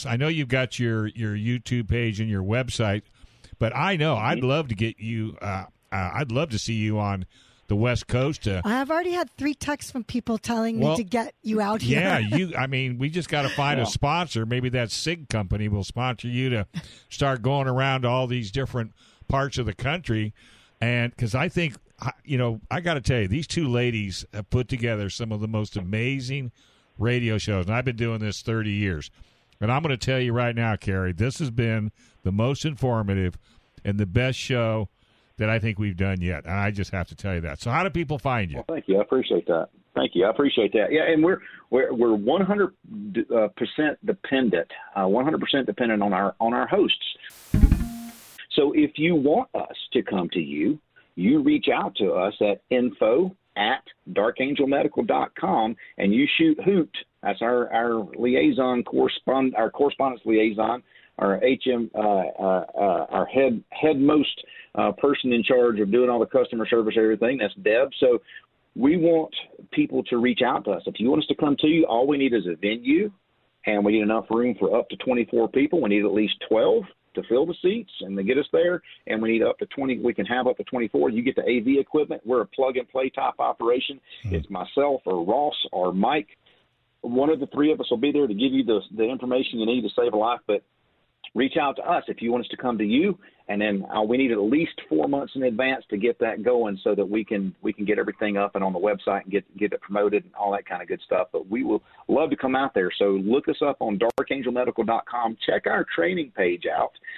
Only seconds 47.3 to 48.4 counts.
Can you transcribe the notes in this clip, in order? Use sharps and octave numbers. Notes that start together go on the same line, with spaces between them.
G#3
C#4
F4
A#3